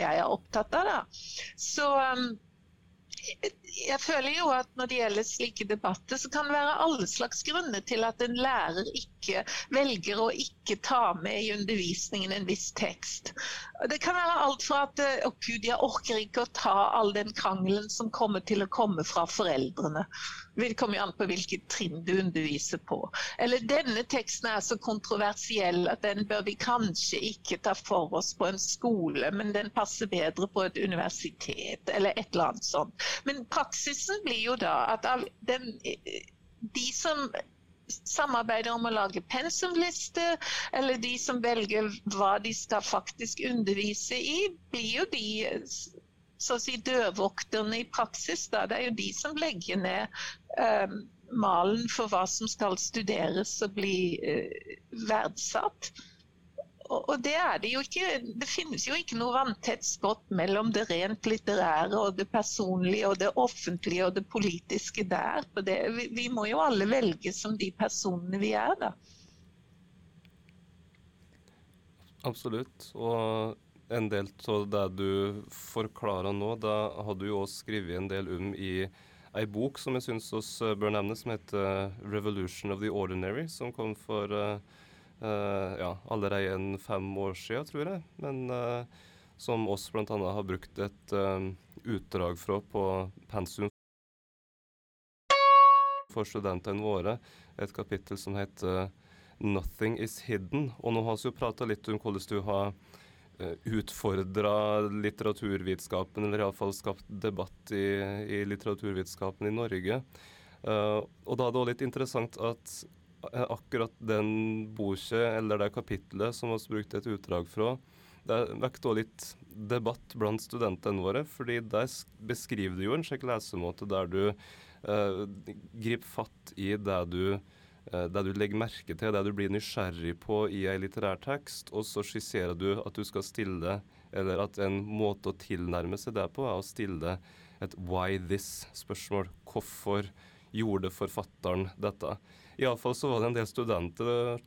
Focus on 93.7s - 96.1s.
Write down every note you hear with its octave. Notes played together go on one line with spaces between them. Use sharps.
C#5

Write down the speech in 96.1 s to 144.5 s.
for studentene våre. Et kapittel som heter 'Nothing is hidden'. Og nå har vi jo prata litt om hvordan du har Eh, utfordra litteraturvitenskapen, eller iallfall skapt debatt i, i litteraturvitenskapen i Norge. Uh, og da er det òg litt interessant at uh, akkurat den boka, eller det kapitlet som vi brukte et utdrag fra, det vekket også litt debatt blant studentene våre. fordi der beskriver du jo en slik lesemåte der du eh, griper fatt i det du Eh, det du legger merke til, det du blir nysgjerrig på i en litterær tekst, og så skisserer du at du skal stille eller at en måte å tilnærme seg det på, er å stille et 'why this?'-spørsmål. Hvorfor gjorde forfatteren dette? Iallfall så var det en del studenter